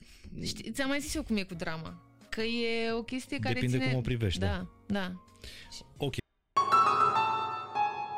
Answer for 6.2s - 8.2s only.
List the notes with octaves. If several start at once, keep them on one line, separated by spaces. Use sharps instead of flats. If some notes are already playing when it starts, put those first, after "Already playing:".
C#6
E6
D#6
E6
A5
G#5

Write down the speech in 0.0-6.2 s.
Știi, ți-am mai zis eu cum e cu drama. Că e o chestie care Depinde ține... cum o privești, Da, da. Ok,